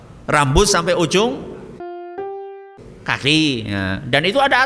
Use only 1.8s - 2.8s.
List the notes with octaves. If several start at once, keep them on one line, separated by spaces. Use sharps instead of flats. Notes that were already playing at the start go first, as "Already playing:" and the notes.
Already playing: F4
G4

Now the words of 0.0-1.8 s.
rambut sampai ujung